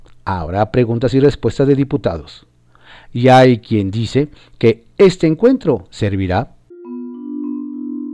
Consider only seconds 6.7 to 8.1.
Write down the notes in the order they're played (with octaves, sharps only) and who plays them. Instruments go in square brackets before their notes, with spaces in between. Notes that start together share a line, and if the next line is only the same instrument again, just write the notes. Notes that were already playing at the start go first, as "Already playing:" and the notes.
Already playing: [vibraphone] F4
B3
D4
B3 C6
E4